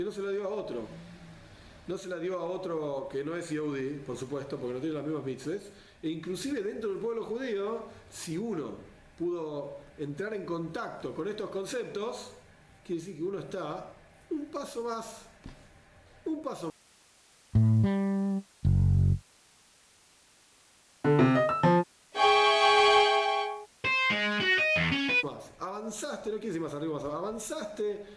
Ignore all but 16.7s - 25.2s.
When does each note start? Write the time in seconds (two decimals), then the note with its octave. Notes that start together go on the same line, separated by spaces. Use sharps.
17.55 A2
17.84 G3
18.65 F#1
21.04 D3
21.19 C3
21.35 D#5
21.49 E6
21.63 F3
22.17 G#4 E5 G5 C#6
23.85 C5
24.10 G#3
24.41 F#4
24.58 D#5
24.76 E2
24.92 C#4
25.09 B4